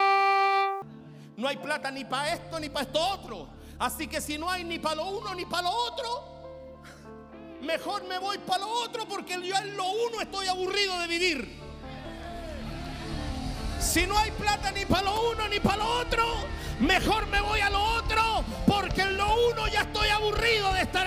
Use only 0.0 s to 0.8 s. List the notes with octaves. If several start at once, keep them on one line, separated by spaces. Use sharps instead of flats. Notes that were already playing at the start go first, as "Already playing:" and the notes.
Already playing: G4